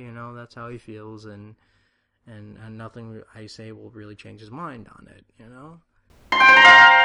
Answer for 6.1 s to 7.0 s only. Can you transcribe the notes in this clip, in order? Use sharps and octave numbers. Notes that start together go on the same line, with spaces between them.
C6
G5
C5
A#5
F5